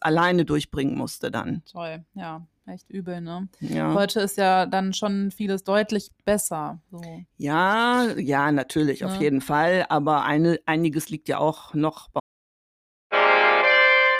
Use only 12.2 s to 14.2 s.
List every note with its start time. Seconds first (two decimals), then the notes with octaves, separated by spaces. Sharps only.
13.13 C3 F3 G3 G#3 A#3
13.62 C5 D5